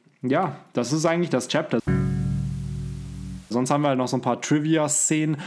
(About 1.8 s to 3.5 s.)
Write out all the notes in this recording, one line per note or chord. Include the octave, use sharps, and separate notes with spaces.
B1 G#2 C#3 F#3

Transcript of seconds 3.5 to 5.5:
Sonst haben wir halt noch so ein paar Trivia-Szenen.